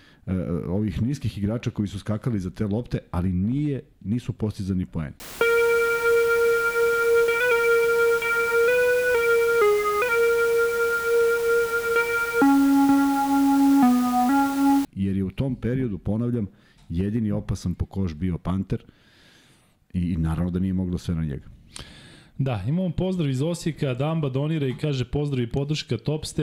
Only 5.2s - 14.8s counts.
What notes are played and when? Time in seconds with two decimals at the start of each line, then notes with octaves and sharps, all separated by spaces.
5.41 A#4
7.28 A#4
7.40 B4
7.51 A#4
8.22 A#4
8.68 B4
9.15 A#4
9.61 G#4
10.02 B4
10.09 A#4
11.96 A#4
12.42 C#4
12.89 C#4
13.82 B3
14.29 C#4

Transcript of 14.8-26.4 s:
Jer je u tom periodu, ponavljam, jedini opasan po koš bio Panter i, i naravno da nije moglo sve na njega. Da, imamo pozdrav iz Osijeka, Damba donira i kaže pozdrav i podrška, top ste.